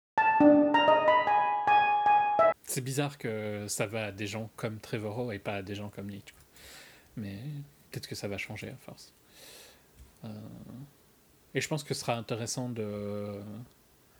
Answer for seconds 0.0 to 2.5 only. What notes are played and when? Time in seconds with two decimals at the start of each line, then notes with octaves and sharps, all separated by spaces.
0.18 A5
0.40 D4
0.74 A#5
0.88 D#5
1.08 B5
1.27 G#5
1.67 G#5
2.06 G#5
2.39 E5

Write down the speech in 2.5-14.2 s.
C'est bizarre que ça va à des gens comme Trevorrow et pas à des gens comme Leech. Quoi. Mais peut-être que ça va changer à force. Euh... Et je pense que ce sera intéressant de.